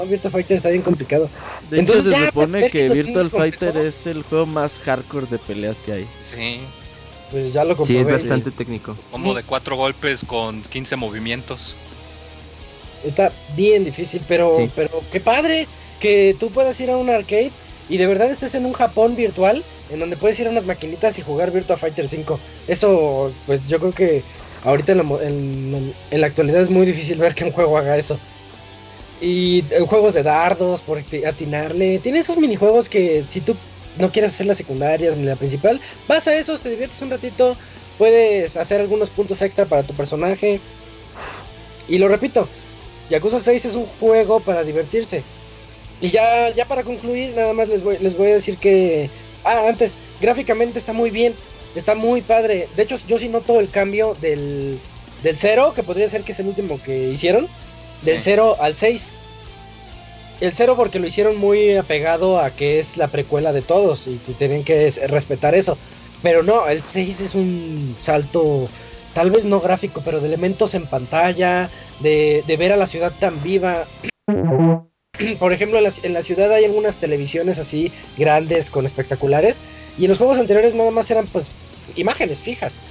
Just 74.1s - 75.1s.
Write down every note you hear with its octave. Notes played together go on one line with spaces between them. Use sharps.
G#3
F#2
E3
C3
E3